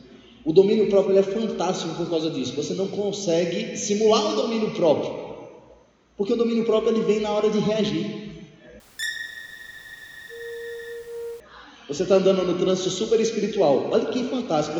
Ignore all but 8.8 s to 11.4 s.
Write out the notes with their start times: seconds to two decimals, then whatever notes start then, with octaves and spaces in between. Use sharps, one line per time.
8.99 A6 A#6
10.30 A#4
11.05 A#4